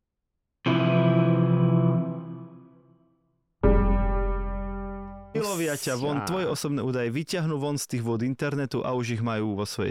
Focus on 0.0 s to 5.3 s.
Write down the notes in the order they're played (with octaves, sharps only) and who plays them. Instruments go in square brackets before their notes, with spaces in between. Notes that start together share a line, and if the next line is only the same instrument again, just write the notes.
[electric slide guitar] C3 E3 F3 E4
[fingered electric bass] F1 G#2 [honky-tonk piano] G3